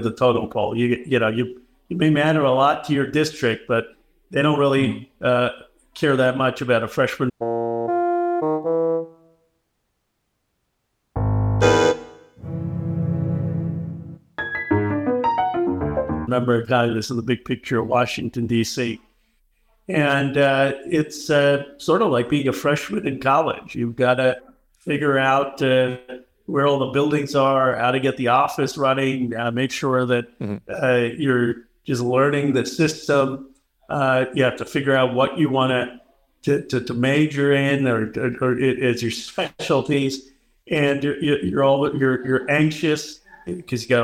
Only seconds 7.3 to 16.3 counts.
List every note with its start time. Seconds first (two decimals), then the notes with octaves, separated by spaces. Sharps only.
7.41 A#2
7.88 F4
8.42 D#3
8.65 E3
11.16 G#1
11.61 E2 D#3 B4
12.39 F2 G#2 C#3 E3
14.38 G#6
14.55 B6
14.71 G#2
14.90 D4
15.06 B3
15.24 A#5
15.38 F#5
15.54 F4
15.67 F#2
15.81 D2
15.97 C5
16.09 D#2